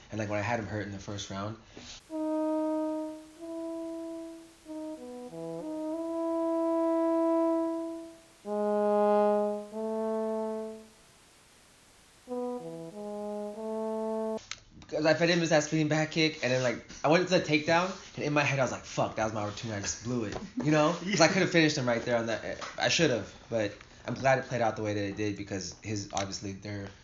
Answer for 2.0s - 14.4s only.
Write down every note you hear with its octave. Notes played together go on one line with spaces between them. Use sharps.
D#4
E4
D#4
B3
E3
D#4
E4
G#3
A3
B3
E3
G#3
A3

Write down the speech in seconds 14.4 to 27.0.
because I fed him his that spinning back kick, and then like I went to the takedown, and in my head I was like, fuck, that was my opportunity. I just blew it. You know, because I could have finished him right there on that. I should have, but I'm glad it played out the way that it did because his obviously their